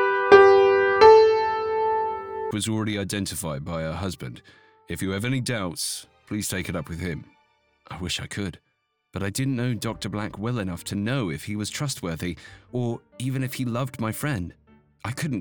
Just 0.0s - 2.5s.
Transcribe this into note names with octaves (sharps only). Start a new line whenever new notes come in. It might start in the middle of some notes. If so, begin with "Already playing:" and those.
Already playing: G4 B4
G4
A4